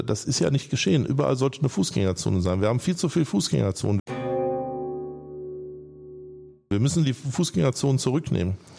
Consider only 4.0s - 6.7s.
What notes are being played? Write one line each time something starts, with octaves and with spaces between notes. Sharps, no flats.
D2 B2 C4